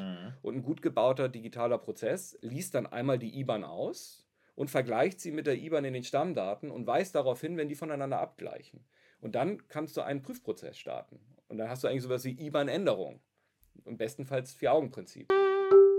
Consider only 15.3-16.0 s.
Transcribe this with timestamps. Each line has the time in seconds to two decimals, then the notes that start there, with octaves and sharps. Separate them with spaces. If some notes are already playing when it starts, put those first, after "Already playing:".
Already playing: G4
15.71 G4